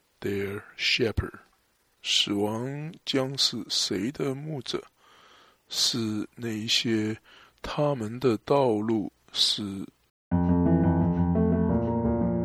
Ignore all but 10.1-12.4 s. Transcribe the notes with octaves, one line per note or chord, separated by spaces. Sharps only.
F2
F2
E3
F2
F2
F2
A3
A3
A#2
A#3
A#2
F3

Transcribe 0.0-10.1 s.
their shepherd. 死亡将是谁的牧者？是那些他们的道路是